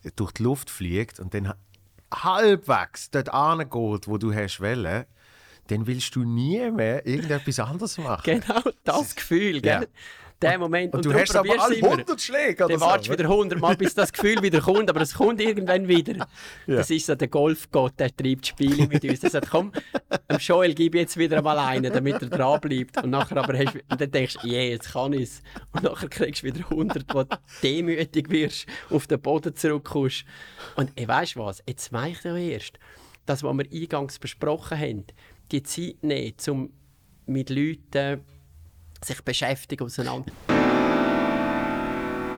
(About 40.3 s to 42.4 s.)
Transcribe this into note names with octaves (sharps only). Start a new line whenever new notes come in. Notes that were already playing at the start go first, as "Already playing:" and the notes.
B2 E3 A3 C4 D4 D#4